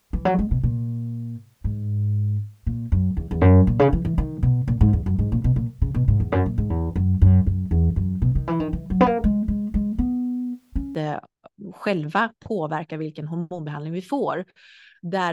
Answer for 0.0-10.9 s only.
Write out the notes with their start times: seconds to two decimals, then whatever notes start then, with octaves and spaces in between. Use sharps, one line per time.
0.13 E3
0.25 F#3
0.39 G#3
0.51 B2
0.63 A#2
1.64 G#2
2.66 A#2
2.92 F#2
3.17 E2
3.31 E2
3.41 F#2
3.67 A#2
3.79 C#3
3.93 E3
4.05 E3
4.18 D#3
4.43 B2
4.68 A#2
4.81 G#2
4.93 E2
5.06 F#2
5.19 G#2
5.32 A#2
5.44 B2
5.56 A#2
5.82 C#3
5.95 B2
6.08 G#2
6.20 E2
6.32 F#2
6.46 A#2
6.58 G#2
6.70 E2
6.96 F#2
7.22 F#2
7.47 F#2
7.71 E2
7.96 F#2
8.22 B2
8.35 D#3
8.48 E3
8.60 D#3
8.73 E3
8.90 F#3
9.01 B3
9.06 A#3
9.24 G#3
9.48 G#3
9.74 G#3
9.98 B3
10.76 C#4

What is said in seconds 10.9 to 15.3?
eh, själva påverka vilken hormonbehandling vi får. Där